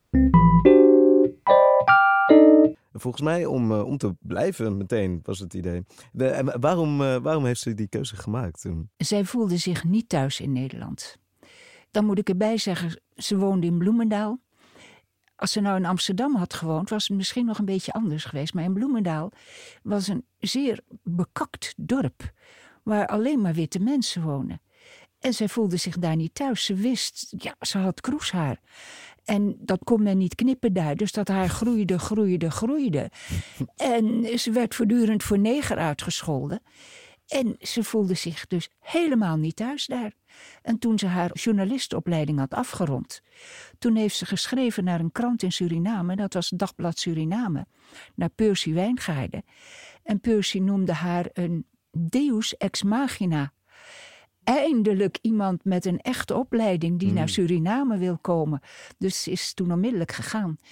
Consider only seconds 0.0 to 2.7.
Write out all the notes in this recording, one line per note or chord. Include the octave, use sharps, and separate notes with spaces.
C#2 C4
A1 E3 F3 B5
D4 F#4 G4 C5
C5 D5 D#5 G5 B5
G5 D6 F6
D4 D#4 A4 D5 D#5